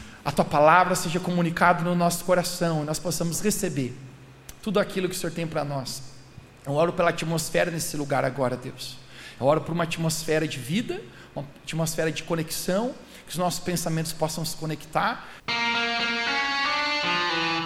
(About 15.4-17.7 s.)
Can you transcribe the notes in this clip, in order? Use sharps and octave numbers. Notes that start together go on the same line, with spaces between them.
A#3
A#3
A#3
C#4
D4
F3
E3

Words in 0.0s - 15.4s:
a tua palavra seja comunicada no nosso coração e nós possamos receber tudo aquilo que o Senhor tem para nós. Eu oro pela atmosfera nesse lugar agora, Deus. Eu oro por uma atmosfera de vida, uma atmosfera de conexão, que os nossos pensamentos possam se conectar.